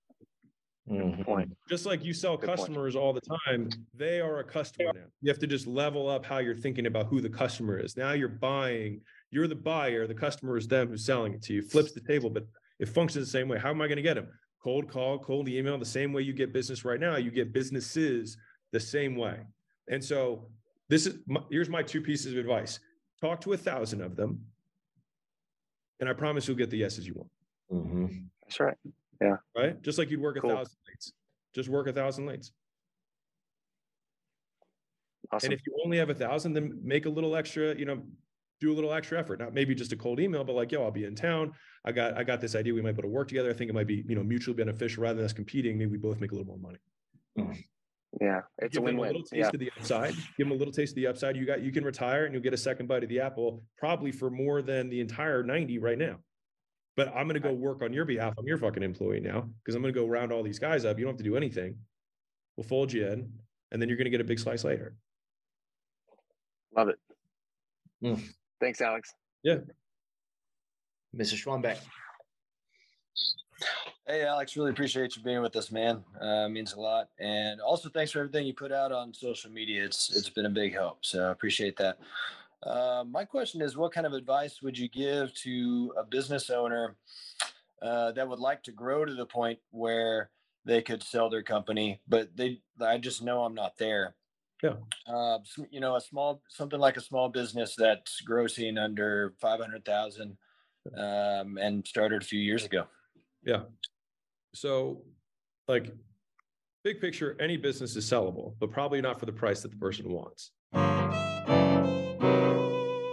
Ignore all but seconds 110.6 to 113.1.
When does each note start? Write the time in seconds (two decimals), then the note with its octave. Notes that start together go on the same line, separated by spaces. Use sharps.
110.73 G2 D3 F3 A#3 C#5
111.10 E5
111.46 F#2 C#3 E3 A3 D5
111.83 C5
112.19 C3 D#3 F#3 B4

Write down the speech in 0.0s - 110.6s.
Mm-hmm. Point. Just like you sell Good customers point. all the time, they are a customer now. You have to just level up how you're thinking about who the customer is. Now you're buying, you're the buyer, the customer is them who's selling it to you. Flips the table, but it functions the same way. How am I going to get them? Cold call, cold email, the same way you get business right now, you get businesses the same way. And so this is my, here's my two pieces of advice. Talk to a thousand of them, and I promise you'll get the yeses you want. Mm-hmm. That's right. Yeah. Right. Just like you'd work cool. a thousand leads. Just work a thousand leads. Awesome. And if you only have a thousand, then make a little extra, you know, do a little extra effort. Not maybe just a cold email, but like, yo, I'll be in town. I got I got this idea. We might be able to work together. I think it might be, you know, mutually beneficial rather than us competing. Maybe we both make a little more money. Mm. Yeah, it's give a win-win. a little taste yeah. of the upside. Give them a little taste of the upside. You got you can retire and you'll get a second bite of the apple, probably for more than the entire 90 right now. But I'm going to go work on your behalf. I'm your fucking employee now because I'm going to go round all these guys up. You don't have to do anything. We'll fold you in, and then you're going to get a big slice later. Love it. Mm. Thanks, Alex. Yeah. Mr. Schwanbeck. Hey, Alex, really appreciate you being with us, man. Uh, means a lot. And also, thanks for everything you put out on social media. It's it's been a big help. So I appreciate that. Uh, my question is, what kind of advice would you give to a business owner uh, that would like to grow to the point where they could sell their company, but they, I just know I'm not there. Yeah. Uh, you know, a small, something like a small business that's grossing under 500,000 um, and started a few years ago. Yeah. So, like, big picture, any business is sellable, but probably not for the price that the person wants.